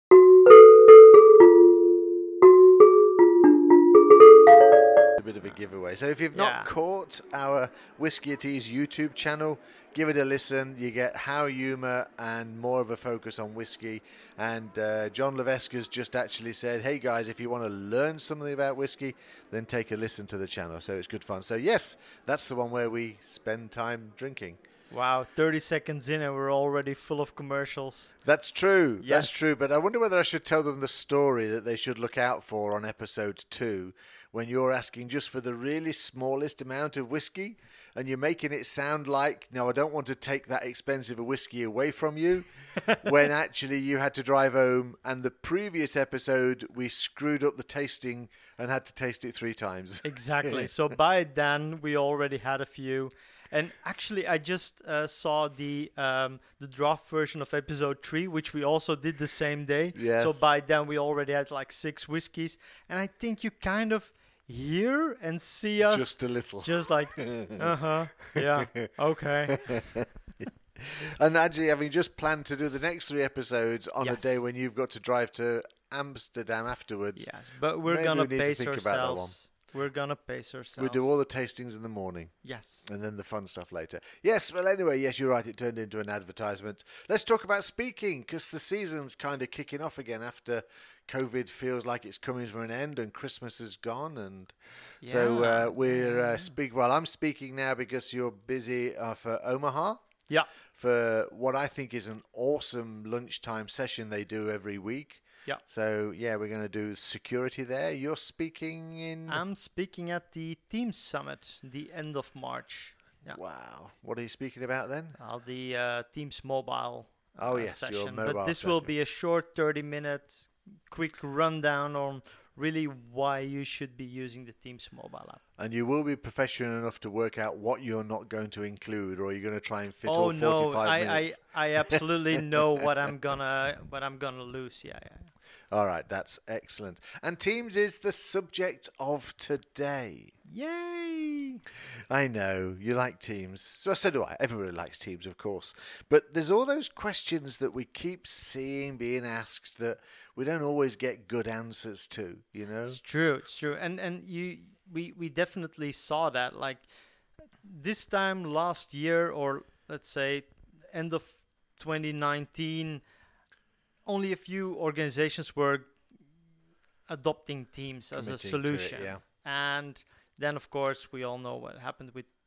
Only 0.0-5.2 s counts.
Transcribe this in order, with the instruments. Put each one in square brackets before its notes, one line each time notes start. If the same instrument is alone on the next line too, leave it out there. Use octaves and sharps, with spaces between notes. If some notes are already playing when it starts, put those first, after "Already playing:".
[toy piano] F#4
B4
A4
A4
G#4
F4
F#4
G#4
F4
D4
F4
G#4
G#4
A4
F5
C#5
D5
D5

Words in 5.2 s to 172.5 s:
a bit of a giveaway. So if you've not Yeah. caught our Whiskey at Ease YouTube channel, give it a listen. You get how humour and more of a focus on whiskey. And uh, John Levesque's just actually said, "Hey guys, if you want to learn something about whiskey, then take a listen to the channel." So it's good fun. So yes, that's the one where we spend time drinking. Wow, 30 seconds in and we're already full of commercials. That's true. That's true. But I wonder whether I should tell them the story that they should look out for on episode two when you're asking just for the really smallest amount of whiskey and you're making it sound like, no, I don't want to take that expensive a whiskey away from you, when actually you had to drive home. And the previous episode, we screwed up the tasting and had to taste it three times. Exactly. so by then we already had a few, and actually I just uh, saw the um, the draft version of episode three, which we also did the same day. Yes. So by then we already had like six whiskeys, and I think you kind of hear and see us Just a little. just like, uh huh, yeah, okay, And actually, having just planned to do the next three episodes on a day when you've got to drive to Amsterdam afterwards, yes. But we're gonna we pace think about that one. ourselves. We're gonna pace ourselves. we do all the tastings in the morning. Yes. and then the fun stuff later. Yes, well, anyway, yes, you're right. It turned into an advertisement. Let's talk about speaking because the season's kind of kicking off again after COVID feels like it's coming to an end and Christmas is gone. And so uh, we're uh, speak. Well, I'm speaking now because you're busy uh, for Omaha Yeah. for what I think is an awesome lunchtime session they do every week. Yeah. So yeah, we're going to do security there. You're speaking in. I'm speaking at the Teams Summit, the end of March. Yeah. wow, what are you speaking about then? Uh, the uh, Teams mobile Oh, uh, yes, your session. mobile but this will be a short 30 minute quick rundown on really why you should be using the Teams mobile app. And you will be professional enough to work out what you're not going to include, or you're going to try and fit oh all no, 45 I, I minutes. I absolutely know what I'm gonna what I'm gonna lose. Yeah, yeah. All right, that's excellent. And Teams is the subject of today. Yay! I know you like Teams. So, so do I. Everybody likes Teams, of course. But there's all those questions that we keep seeing being asked that we don't always get good answers to. You know? It's true. It's true. And and you we we definitely saw that like this time last year or let's say end of 2019 only a few organizations were adopting teams as a to it, solution. yeah. And then of course we all know what happened with